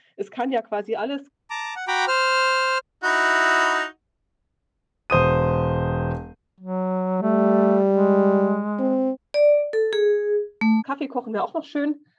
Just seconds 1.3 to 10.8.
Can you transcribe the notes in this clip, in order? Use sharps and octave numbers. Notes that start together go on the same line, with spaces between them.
A5 A#5 D6
F#5
F#4 G5 A#5 B5 D6
C5 F6
D#4 E4 F#4
E1 C5 D#6 D#7
F#3
G3 A3
G#3
C4
D5
A4
G#4
A3